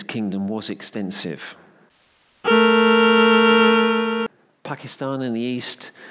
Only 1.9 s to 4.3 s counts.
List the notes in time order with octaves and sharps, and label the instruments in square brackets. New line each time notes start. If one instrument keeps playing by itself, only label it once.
[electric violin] A3 A#4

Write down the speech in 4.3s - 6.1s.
Pakistan in the east